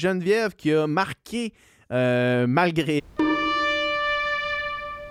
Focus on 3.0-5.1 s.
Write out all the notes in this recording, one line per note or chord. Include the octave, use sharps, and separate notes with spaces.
D#4 D5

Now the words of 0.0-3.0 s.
Geneviève qui a marqué, euh, malgré